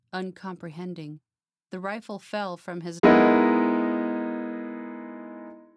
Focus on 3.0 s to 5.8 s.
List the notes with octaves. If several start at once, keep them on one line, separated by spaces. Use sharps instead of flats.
G#3 B3 D#4 E4 A#4 D#5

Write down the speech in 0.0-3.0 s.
uncomprehending. The rifle fell from his